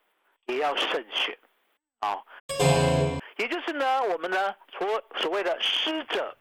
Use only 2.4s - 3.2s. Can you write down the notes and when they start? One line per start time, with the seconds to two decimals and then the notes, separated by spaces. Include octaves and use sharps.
2.50 C#5
2.60 E2 C#3 E3 C5